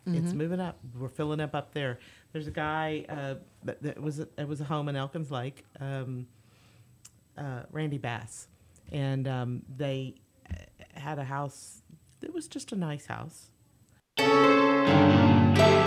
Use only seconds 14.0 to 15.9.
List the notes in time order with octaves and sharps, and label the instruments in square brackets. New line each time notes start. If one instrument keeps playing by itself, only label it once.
[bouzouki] C#3 C#4 [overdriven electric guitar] A4
[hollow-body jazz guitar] C5
[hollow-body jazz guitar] G2 D3 D4 [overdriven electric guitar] D#3
[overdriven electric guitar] A#2
[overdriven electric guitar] F#3 A4 [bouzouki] G4 E5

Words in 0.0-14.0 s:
It's moving up. We're filling up up there. There's a guy uh, that, that was it was a home in Elkins Lake. Um, uh, Randy Bass, and um, they uh, had a house. It was just a nice house.